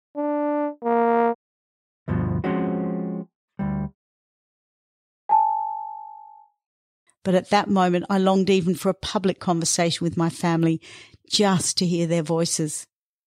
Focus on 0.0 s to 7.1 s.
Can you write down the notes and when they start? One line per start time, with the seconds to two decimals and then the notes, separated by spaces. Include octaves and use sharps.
0.16 D4
0.84 A#3
2.08 D2 G2 B2 F3
2.44 F3 G#3 C4 C#4 F#4
3.59 D2 G3
5.29 G#5 A5